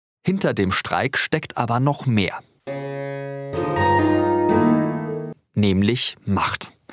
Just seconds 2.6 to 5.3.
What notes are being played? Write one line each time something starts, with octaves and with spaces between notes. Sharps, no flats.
C#3
D3 F3 G#3 D#4
G2 G#3 C#5 A#5
D#4 F4
D#3 A3 A#3 E4